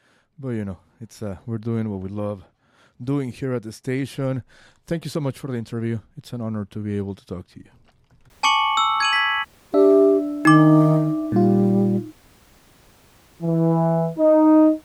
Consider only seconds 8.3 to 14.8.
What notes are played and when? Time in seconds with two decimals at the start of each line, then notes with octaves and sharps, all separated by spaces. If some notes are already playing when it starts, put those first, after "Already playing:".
8.43 G#5 A5 C#6 D6 C#7 F#7
8.77 E6
9.00 G#6 D#7 F#7
9.13 G#6 B6
9.74 D4 G4 E5
10.45 D#3 D#4 D6
11.32 A#2 G3 F4
13.43 E3
14.19 D#4